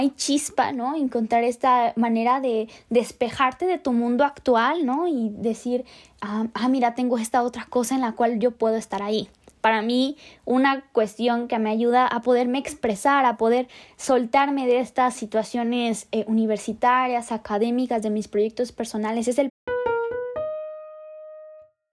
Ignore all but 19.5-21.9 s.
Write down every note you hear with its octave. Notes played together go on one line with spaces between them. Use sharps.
B4
A#4
B4
D#5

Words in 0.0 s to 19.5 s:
hay chispa, ¿no? Encontrar esta manera de despejarte de tu mundo actual, ¿no? Y decir, ah, ah mira, tengo esta otra cosa en la cual yo puedo estar ahí para mí una cuestión que me ayuda a poderme expresar, a poder soltarme de estas situaciones eh, universitarias, académicas, de mis proyectos personales, es el